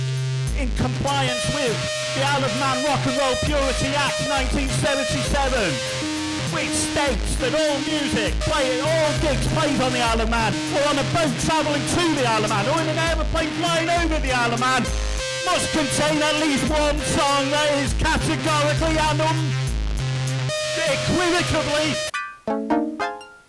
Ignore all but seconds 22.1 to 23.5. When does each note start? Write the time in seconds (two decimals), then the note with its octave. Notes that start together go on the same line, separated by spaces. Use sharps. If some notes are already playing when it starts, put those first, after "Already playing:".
22.14 D6 F#6 G6 A6 B6 D#7
22.48 A3 C#4
22.70 A#3 D4 D#4
23.00 G#4 C5 F5 G#5 A5
23.21 F6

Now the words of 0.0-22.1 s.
in compliance with the Isle of Man Rock and Roll Purity Act 1977, which states that all music, play, all gigs played on the Isle of Man, or on a boat travelling to the Isle of Man, or in an aeroplane flying over the Isle of Man, must contain at least one song that is categorically and unequivocally